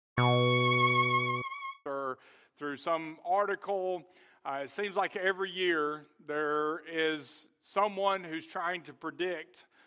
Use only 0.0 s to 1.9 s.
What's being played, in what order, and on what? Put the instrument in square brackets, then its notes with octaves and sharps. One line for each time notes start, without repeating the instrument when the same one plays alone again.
[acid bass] B2 [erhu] C#6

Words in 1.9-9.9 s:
or through some article. Uh, it seems like every year there is someone who's trying to predict